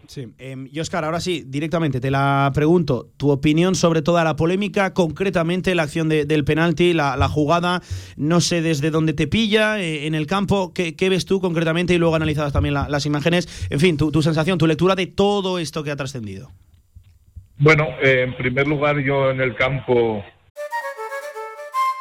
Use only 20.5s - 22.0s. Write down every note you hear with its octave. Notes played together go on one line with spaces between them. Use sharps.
D5
A#5
C#5
A4
C#5
D5
A4
D5
C6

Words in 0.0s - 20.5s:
Sí. Em, y Oscar, ahora sí, directamente te la pregunto, tu opinión sobre toda la polémica, concretamente la acción del penalti, la, jugada, no sé desde dónde te pilla, eh, en el campo, ¿qué, ves tú concretamente? Y luego analizadas también las imágenes, en fin, tu, tu, sensación, tu lectura de todo esto que ha trascendido. Bueno, eh, en primer lugar yo en el campo